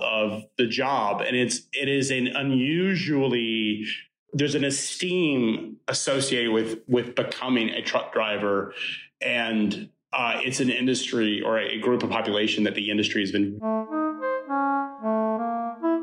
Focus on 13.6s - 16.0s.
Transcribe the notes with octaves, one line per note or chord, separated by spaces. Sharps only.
A3
D#4
C5
C#4
A3
A#3
E4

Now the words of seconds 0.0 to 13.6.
of the job and it's it is an unusually there's an esteem associated with with becoming a truck driver. And uh, it's an industry or a group of population that the industry has been